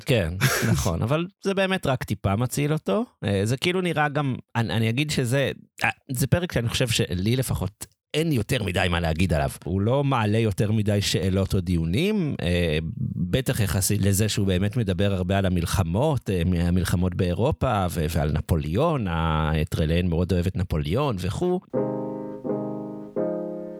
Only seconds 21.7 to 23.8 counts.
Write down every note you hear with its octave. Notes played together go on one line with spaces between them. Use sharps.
C3 D#3 G#3
C3 D#3 G#3
F3 G#3 D#4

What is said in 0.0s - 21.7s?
כן, נכון, אבל זה באמת רק טיפה מציל אותו. אה, זה כאילו נראה גם, אני, אני אגיד שזה, אה, זה פרק שאני חושב שלי לפחות אין יותר מדי מה להגיד עליו. הוא לא מעלה יותר מדי שאלות או דיונים, אה, בטח יחסית לזה שהוא באמת מדבר הרבה על המלחמות, אה, המלחמות באירופה ו- ועל נפוליאון, הטרליין מאוד אוהב את נפוליאון וכו'.